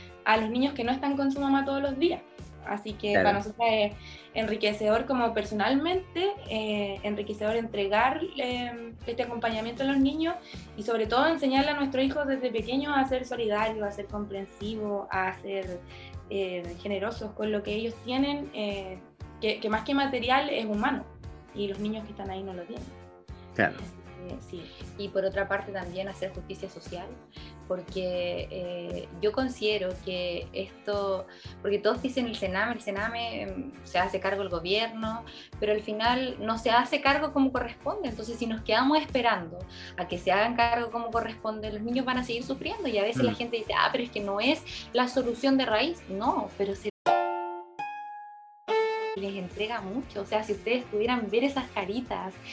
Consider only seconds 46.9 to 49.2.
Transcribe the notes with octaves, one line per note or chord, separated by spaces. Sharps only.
F4 D5 F5 G5 A5
G#5
A4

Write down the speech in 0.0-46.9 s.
a los niños que no están con su mamá todos los días. Así que para nosotros es enriquecedor como personalmente, eh, enriquecedor entregar este acompañamiento a los niños y sobre todo enseñarle a nuestros hijos desde pequeños a ser solidarios, a ser comprensivos, a ser eh, generosos con lo que ellos tienen, eh, que, que, más que material es humano y los niños que están ahí no lo tienen. Claro. Sí. Y por otra parte también hacer justicia social, porque eh, yo considero que esto, porque todos dicen el Sename, el Sename em, se hace cargo el gobierno, pero al final no se hace cargo como corresponde, entonces si nos quedamos esperando a que se hagan cargo como corresponde, los niños van a seguir sufriendo y a veces la mm. gente dice, ah, pero es que no es la solución de raíz, no, pero se